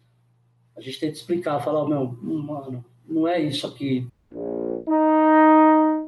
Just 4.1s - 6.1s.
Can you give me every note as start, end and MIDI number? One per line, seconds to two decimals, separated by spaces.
4.33 4.78 34
4.89 6.04 63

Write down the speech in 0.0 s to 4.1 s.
a gente tem que explicar, falar, meu, mano, não é isso aqui.